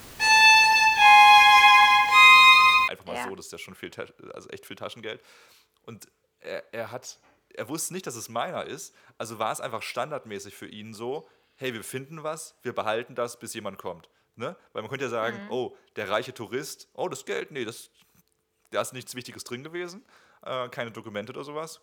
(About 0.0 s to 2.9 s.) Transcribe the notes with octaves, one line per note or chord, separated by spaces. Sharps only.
A5
G#5 C6
C6 D#6